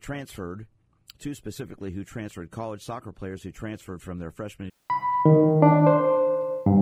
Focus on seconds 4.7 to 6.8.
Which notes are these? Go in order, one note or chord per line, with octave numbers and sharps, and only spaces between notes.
B5
D#3
D4
C5
G2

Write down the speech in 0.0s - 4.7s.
transferred, two specifically who transferred, college soccer players who transferred from their freshman